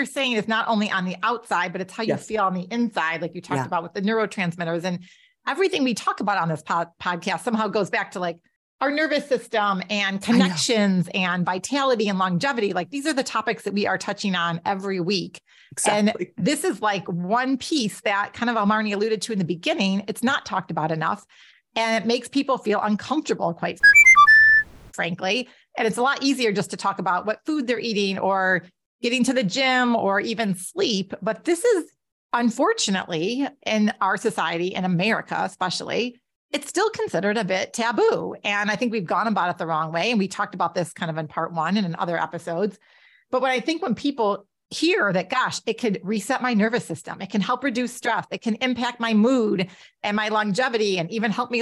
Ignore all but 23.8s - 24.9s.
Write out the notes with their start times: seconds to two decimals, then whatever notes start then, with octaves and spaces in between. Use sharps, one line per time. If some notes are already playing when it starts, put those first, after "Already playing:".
23.83 G#6
23.94 D7
24.05 C7
24.16 D6
24.27 A6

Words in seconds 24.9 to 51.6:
frankly. And it's a lot easier just to talk about what food they're eating or getting to the gym or even sleep. But this is unfortunately in our society, in America especially, it's still considered a bit taboo. And I think we've gone about it the wrong way. And we talked about this kind of in part one and in other episodes. But what I think when people hear that, gosh, it could reset my nervous system. It can help reduce stress. It can impact my mood and my longevity and even help me,